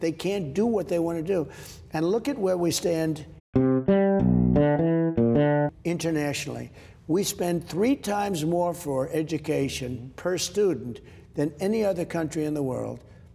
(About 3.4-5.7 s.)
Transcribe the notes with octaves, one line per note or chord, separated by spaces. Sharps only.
C3
G3
B1
D3
E3
A#2
D3